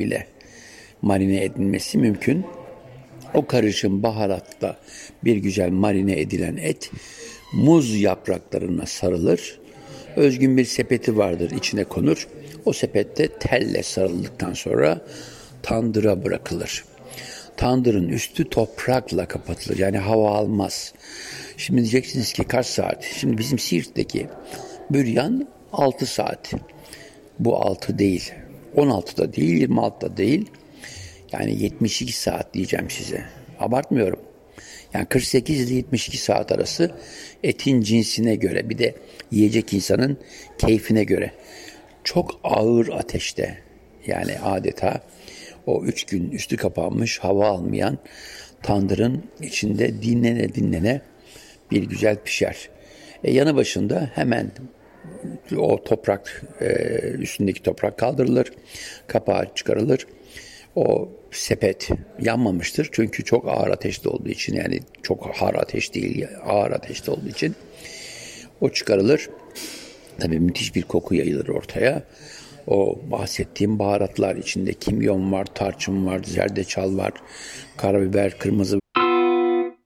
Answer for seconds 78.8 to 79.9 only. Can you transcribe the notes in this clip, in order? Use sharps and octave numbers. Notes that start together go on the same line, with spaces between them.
B3 F4 C6 E6